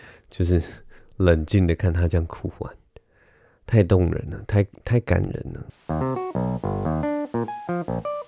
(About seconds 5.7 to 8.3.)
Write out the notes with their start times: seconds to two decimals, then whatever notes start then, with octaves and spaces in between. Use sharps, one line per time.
5.89 D#2
6.01 C3
6.16 F#4
6.35 B1
6.64 G1
6.85 D#2
7.03 D4
7.34 A#2
7.48 G#5
7.69 F3
7.88 A#1
8.05 D5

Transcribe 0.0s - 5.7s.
就是冷静的看他这样哭完？太动人了，太太感人了！